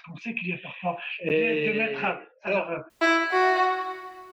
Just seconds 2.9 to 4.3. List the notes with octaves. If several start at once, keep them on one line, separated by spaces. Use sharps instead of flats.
E4
F#4